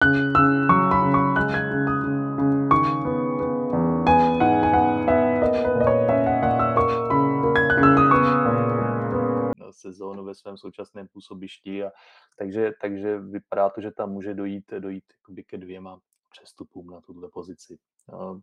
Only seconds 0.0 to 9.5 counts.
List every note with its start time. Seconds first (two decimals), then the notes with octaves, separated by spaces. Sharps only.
0.01 C#3 F#6
0.35 C#3 E6
0.69 F#3 C#6
0.91 B5
1.02 C#3
1.14 C#6
1.36 G#3 F#6
1.54 G#6
1.71 C#3
1.87 D#6
2.04 C#3
2.38 C#3
2.71 D#3 C#6
3.05 B3
3.40 B3
3.73 E2
4.06 B3 G#5
4.40 G#2 F#5
4.63 G#5
4.73 B3 F#5
5.08 B3 E5
5.42 A#3 D#5
5.65 B4
5.75 A#2
5.81 D#5
5.87 C#5
6.09 C#4 E5
6.26 F#5
6.42 A#2 F#5
6.59 E6
6.76 A#3 C#6
7.10 C#3 B5
7.43 A#3
7.56 G#6
7.70 F#6
7.77 C#3
7.83 E6
7.97 D#6
8.11 B3 C#6
8.45 A#2
8.79 G#3
9.12 B3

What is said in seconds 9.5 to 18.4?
sezónu ve svém současném působišti. A, takže, takže vypadá to, že tam může dojít, dojít ke dvěma přestupům na tuto pozici.